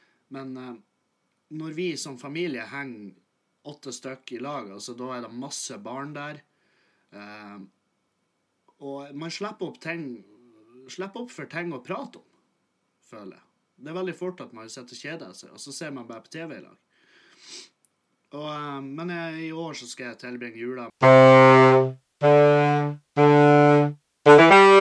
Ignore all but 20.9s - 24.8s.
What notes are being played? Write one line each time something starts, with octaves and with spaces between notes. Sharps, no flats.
C3
D3
D3
D3
E3
G3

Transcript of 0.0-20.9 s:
men eh, når vi som familie henger åtte stykker i lag, altså da er det masse barn der. Eh, og man slipper opp ting Slipper opp for ting å prate om, føler jeg. Det er veldig fort at man sitter og kjeder seg, og så ser man bare på TV i lag. Og, eh, men jeg, i år så skal jeg tilbringe jula